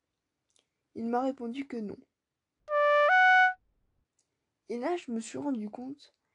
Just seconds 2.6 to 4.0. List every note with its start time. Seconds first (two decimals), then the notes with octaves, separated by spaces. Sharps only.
2.70 D5
3.09 F#5